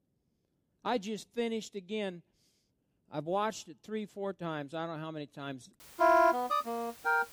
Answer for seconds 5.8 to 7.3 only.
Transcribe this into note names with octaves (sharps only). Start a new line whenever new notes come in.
E4 F4
B3
D5 D#6
A#3
A#4 G5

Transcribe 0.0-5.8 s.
I just finished again I've watched it three, four times. I don't know how many times.